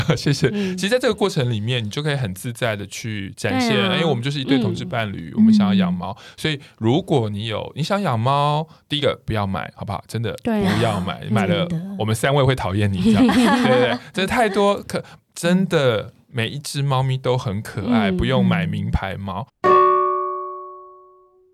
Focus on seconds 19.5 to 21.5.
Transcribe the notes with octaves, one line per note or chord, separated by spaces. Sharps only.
F#4 D5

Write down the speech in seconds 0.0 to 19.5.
谢谢。嗯、其实，在这个过程里面，你就可以很自在的去展现，因为、啊、我们就是一对同志伴侣，嗯、我们想要养猫，所以如果你有你想养猫，第一个不要买，好不好？真的不要买，啊、买了我们三位会讨厌你，这样 对不对，真的太多可真的。每一只猫咪都很可爱，嗯、不用买名牌猫。